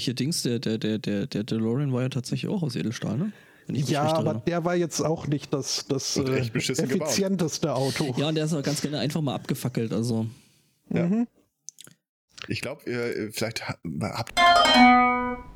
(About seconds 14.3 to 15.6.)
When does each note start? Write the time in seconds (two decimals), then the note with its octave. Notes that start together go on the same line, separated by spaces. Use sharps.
14.37 F4
14.46 F5
14.56 D#5
14.65 D#4
14.74 B3